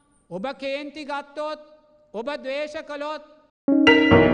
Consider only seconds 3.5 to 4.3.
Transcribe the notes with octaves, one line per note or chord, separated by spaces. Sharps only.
C#4 D#4
A#4 B6 F7
B1 E3 A#4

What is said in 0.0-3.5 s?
ඔබ කේන්ති ගත්තොත් ඔබ දවේශ කළොත්